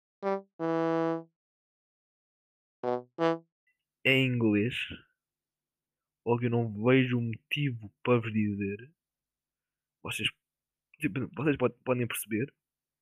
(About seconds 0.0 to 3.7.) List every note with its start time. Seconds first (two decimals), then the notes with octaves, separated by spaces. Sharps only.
0.23 G3
0.61 E3
2.83 B2
3.20 E3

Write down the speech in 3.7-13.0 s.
é em inglês. Logo eu não vejo motivo para vos dizer. Vocês, tipo, vocês podem perceber.